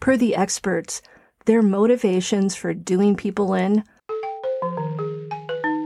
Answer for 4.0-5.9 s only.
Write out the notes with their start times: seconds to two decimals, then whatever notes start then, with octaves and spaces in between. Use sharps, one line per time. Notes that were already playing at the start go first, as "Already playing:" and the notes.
4.09 A4
4.23 G5
4.44 C5
4.62 F3
4.77 D#3
4.99 G#4
5.31 G#5
5.49 B4
5.64 D#4